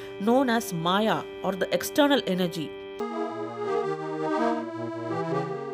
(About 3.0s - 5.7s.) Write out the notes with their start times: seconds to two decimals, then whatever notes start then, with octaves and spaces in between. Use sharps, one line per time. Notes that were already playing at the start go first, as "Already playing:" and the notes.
Already playing: A#3 G#4
3.11 E4
3.30 A#2
3.48 A#3
3.66 D#3 G4
3.74 G#4
3.82 D#3 G4
4.01 D#4
4.20 D#4
4.30 G4
4.37 A#3 E4
4.56 A#2
4.73 A#2
4.92 A#2
5.10 E3 G4
5.21 E4
5.28 C#3 G4
5.46 A#3